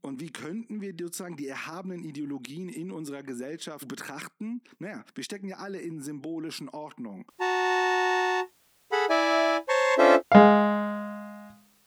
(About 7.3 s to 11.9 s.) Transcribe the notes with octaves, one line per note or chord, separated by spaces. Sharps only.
F#4 A5 A#5
G#4 A4 F#5 B5
E4 D5 E5 G#5
C5 C#5 A5 A#5 C6 C#6
C#4 D4 F4 A4 C5 E5
G#3 F5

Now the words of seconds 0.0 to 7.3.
Und wie könnten wir sozusagen die erhabenen Ideologien in unserer Gesellschaft betrachten? Naja, wir stecken ja alle in symbolischen Ordnungen.